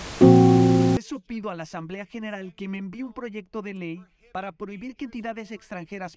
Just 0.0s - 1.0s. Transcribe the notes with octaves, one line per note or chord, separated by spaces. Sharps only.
A#2 F3 C4 F#4